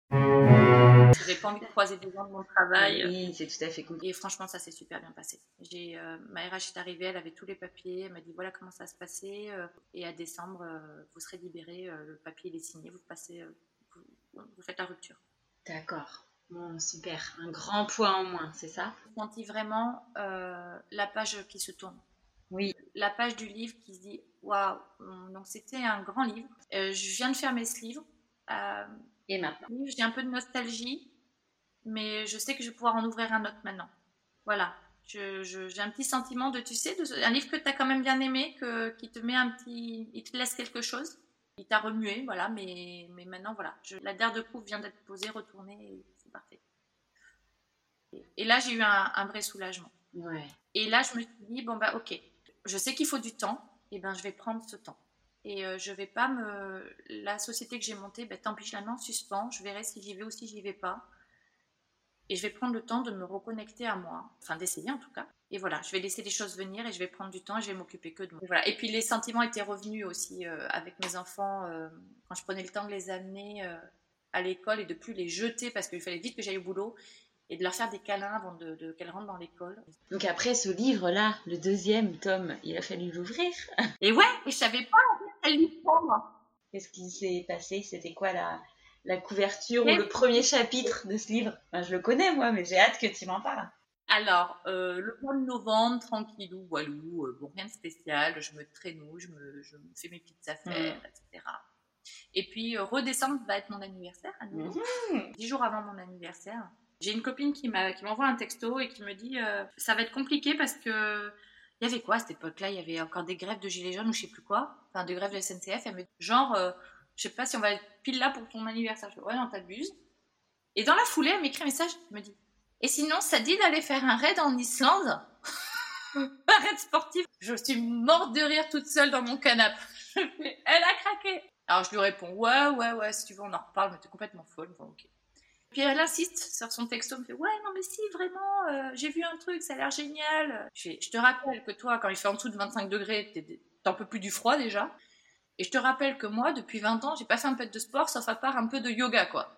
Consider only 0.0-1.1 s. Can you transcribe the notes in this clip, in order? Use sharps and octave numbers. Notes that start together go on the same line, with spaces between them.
C#3
B2